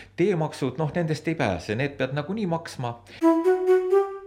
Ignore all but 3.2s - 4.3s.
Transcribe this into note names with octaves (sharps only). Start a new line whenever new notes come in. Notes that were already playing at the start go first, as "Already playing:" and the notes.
E4
F#4
F#4
G4